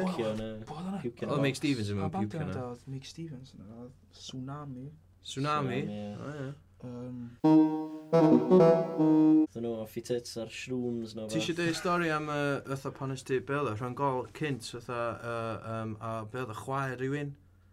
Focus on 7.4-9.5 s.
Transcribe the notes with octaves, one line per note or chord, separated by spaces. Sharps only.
D#3
E3
D#3
B2
F#3
E3
D#3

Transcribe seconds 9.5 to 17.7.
Dyn nhw off i tits ar shrooms no Ti eisiau dweud stori am uh, ytho pan ysdi Bela, rhan gol cynt ytho uh, um, a Bela chwaer rhywun